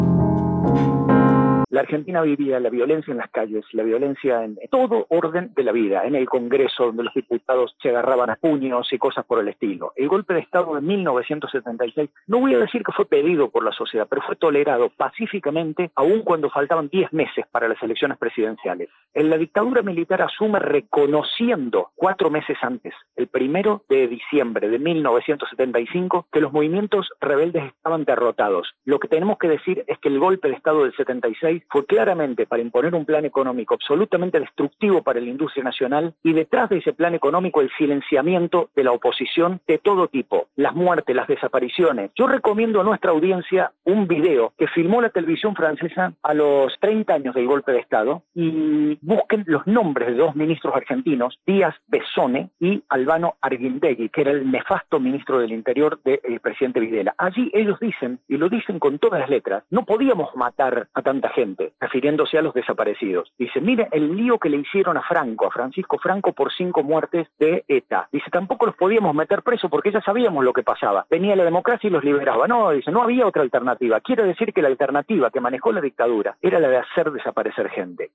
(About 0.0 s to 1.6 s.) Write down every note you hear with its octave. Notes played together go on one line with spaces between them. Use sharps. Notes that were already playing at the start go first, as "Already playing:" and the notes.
Already playing: F2 C3 F3 G#3 D#4
F2 C3 F3 G#3 D#4
C#3 G#3 C4 F4 A#4
C#3 G#3 C4 F4 A#4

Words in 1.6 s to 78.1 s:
La Argentina vivía la violencia en las calles, la violencia en todo orden de la vida, en el Congreso, donde los diputados se agarraban a puños y cosas por el estilo. El golpe de Estado de 1976, no voy a decir que fue pedido por la sociedad, pero fue tolerado pacíficamente específicamente aun cuando faltaban 10 meses para las elecciones presidenciales. En la dictadura militar asume reconociendo cuatro meses antes, el primero de diciembre de 1975, que los movimientos rebeldes estaban derrotados. Lo que tenemos que decir es que el golpe de Estado del 76 fue claramente para imponer un plan económico absolutamente destructivo para la industria nacional y detrás de ese plan económico el silenciamiento de la oposición de todo tipo, las muertes, las desapariciones. Yo recomiendo a nuestra audiencia un video que filmó la televisión francesa a los 30 años del golpe de Estado y busquen los nombres de dos ministros argentinos, Díaz Besone y Albano Arguindegui, que era el nefasto ministro del Interior del presidente Videla. Allí ellos dicen, y lo dicen con todas las letras, no podíamos matar a tanta gente, refiriéndose a los desaparecidos. Dice, mire el lío que le hicieron a Franco, a Francisco Franco, por cinco muertes de ETA. Dice, tampoco los podíamos meter preso porque ya sabíamos lo que pasaba. Venía la democracia y los liberaba. No, dice, no había otra alternativa. Quiere decir que la alternativa que manejó la dictadura era la de hacer desaparecer gente.